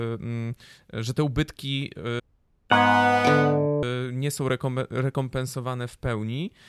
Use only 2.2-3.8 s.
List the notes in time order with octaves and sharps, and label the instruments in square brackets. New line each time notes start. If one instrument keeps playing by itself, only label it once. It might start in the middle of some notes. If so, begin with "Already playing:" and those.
[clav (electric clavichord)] G#2 G#5 [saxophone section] B3 [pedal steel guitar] F#5
[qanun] D3 D6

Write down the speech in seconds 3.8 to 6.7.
nie są rekompensowane w pełni,